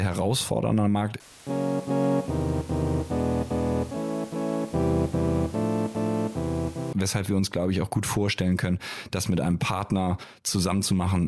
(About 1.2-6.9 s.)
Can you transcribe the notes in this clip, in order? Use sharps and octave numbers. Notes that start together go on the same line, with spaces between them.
C#3 F#3 A#3 C#4
C#3 F#3 A#3 C#4
E2 C3 D#3
E2 C3 D#3
E2 B2 G#3 B3 D4
E2 B2 G#3 B3 D4
E3 A3 C#4
E3 A3 C#4
E2 C3 E3 G3
E2 C3 E3 G3
A2 F3 A3 D4
A2 F3 A3 D4
E2 C3 E3
C3 E3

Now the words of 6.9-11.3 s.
weshalb wir uns, glaube ich, auch gut vorstellen können, das mit einem Partner zusammenzumachen.